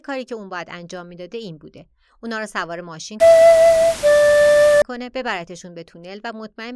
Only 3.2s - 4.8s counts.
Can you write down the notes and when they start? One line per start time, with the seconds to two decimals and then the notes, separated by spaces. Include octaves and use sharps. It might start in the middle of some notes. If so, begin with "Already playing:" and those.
Already playing: E5
4.03 D5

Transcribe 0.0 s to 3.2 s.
کاری که اون باید انجام می‌داده این بوده. اونا رو سوار ماشین